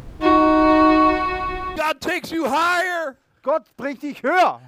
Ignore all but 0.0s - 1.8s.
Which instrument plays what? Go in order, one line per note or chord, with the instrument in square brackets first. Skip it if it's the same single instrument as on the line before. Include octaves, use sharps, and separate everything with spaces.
[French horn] D#4 [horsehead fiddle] F#4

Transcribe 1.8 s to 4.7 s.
God takes you higher. Gott bringt dich höher.